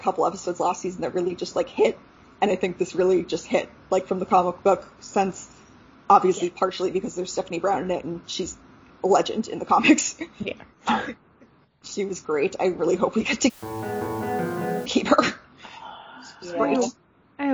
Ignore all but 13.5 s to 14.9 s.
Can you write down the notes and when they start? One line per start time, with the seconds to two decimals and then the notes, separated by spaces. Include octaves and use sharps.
13.63 A2
13.82 G#3 B3
14.01 A2
14.21 G#3 B3
14.39 F3
14.57 G#3 B3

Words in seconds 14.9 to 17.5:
keep her. Yeah. Great. I,